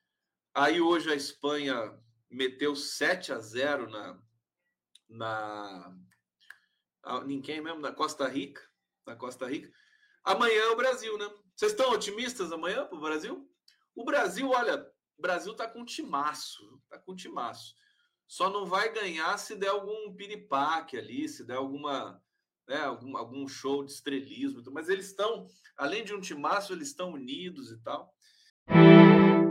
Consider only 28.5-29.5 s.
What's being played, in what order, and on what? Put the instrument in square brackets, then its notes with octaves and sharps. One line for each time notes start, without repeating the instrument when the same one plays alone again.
[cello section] E3 G3 E4 A4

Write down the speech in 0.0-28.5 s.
Aí hoje a Espanha meteu 7 a 0 na, na ninguém mesmo na Costa Rica, na Costa Rica. Amanhã é o Brasil, né? Vocês estão otimistas amanhã para o Brasil? O Brasil, olha, o Brasil tá com timaço, tá com timaço. Só não vai ganhar se der algum piripaque ali, se der alguma, né, algum, algum show de estrelismo. Mas eles estão, além de um timaço, eles estão unidos e tal.